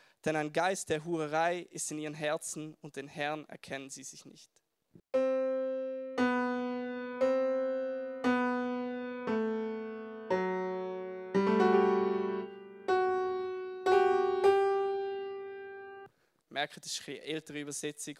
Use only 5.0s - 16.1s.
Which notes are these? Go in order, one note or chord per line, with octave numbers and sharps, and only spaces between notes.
C4
B3
C4
B3
A3
F#3
G3
A3
F#4
G4
F#4
F#4
G4
G4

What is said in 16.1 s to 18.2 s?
Merke, das ist eine ältere Übersetzung.